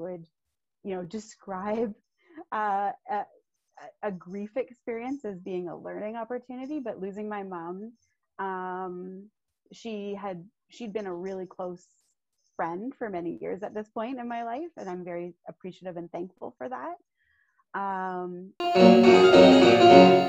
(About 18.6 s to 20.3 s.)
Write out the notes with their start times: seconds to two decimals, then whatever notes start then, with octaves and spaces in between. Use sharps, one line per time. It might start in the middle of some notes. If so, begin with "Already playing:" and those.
Already playing: F4
18.75 A#2 F#3
19.04 F3 F#4
19.07 F#2
19.14 G#4
19.24 F5
19.33 F2 D#3 F#3 D#5
19.43 D#5
19.52 G#4
19.62 F3 F#4
19.64 A#2
19.80 F4
19.90 F#2 C#3 F#3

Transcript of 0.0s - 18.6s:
would, you know, describe uh, a, a grief experience as being a learning opportunity, but losing my mom, um, she had she'd been a really close friend for many years at this point in my life, and I'm very appreciative and thankful for that. Um,